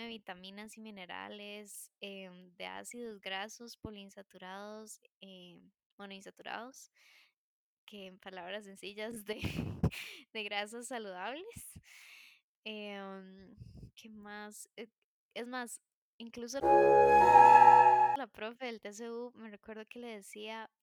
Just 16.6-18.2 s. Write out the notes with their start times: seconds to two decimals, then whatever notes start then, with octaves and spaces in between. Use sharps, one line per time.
16.62 C#2 G#5
17.20 B2 E5 A#5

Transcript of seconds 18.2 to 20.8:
la profe del TCU me recuerdo que le decía